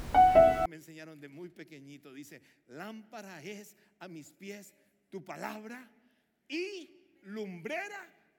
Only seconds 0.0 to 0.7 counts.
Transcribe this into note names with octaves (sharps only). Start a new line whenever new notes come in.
F#5
E5